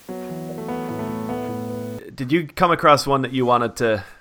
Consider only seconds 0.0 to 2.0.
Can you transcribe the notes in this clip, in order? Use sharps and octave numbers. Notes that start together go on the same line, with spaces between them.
F#3 B3
E3
C#5
A3
E3 B3
A2 B3
A3
A2
A3 B3
A2
B4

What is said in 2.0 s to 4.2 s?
did you come across one that you wanted to